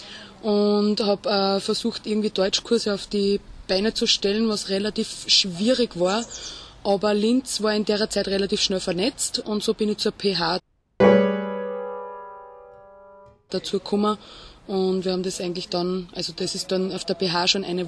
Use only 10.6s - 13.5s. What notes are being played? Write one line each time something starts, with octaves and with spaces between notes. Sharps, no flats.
G3 G4 G#4 B4 C#5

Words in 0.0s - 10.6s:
und habe äh, versucht, irgendwie Deutschkurse auf die Beine zu stellen, was relativ schwierig war. Aber Linz war in der Zeit relativ schnell vernetzt und so bin ich zur PH